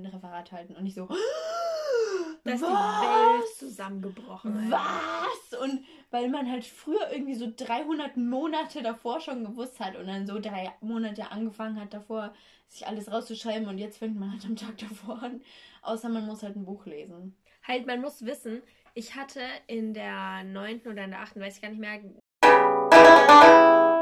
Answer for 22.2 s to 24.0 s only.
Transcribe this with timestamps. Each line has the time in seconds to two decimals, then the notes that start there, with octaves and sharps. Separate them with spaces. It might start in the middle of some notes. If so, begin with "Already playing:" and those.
22.43 C#3 G3 B3
22.92 C#3 G3 B3 E4
23.05 E4
23.16 C#4
23.29 D4
23.41 C#3 G3 B3 E4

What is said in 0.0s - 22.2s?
Referat halten und nicht so. Da ist die Welt zusammengebrochen. Was? Und weil man halt früher irgendwie so 300 Monate davor schon gewusst hat und dann so drei Monate angefangen hat davor, sich alles rauszuschreiben und jetzt fängt man halt am Tag davor an. Außer man muss halt ein Buch lesen. Halt, man muss wissen, ich hatte in der neunten oder in der achten, weiß ich gar nicht mehr,